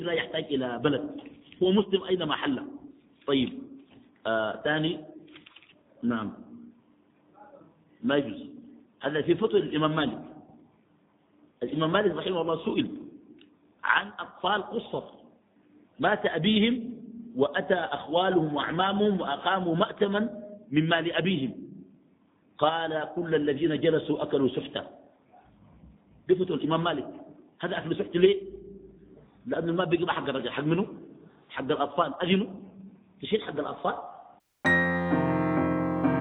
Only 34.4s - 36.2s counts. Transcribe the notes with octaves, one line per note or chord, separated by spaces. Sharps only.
F2 A#6
C3 D#3
F2
C3 D#3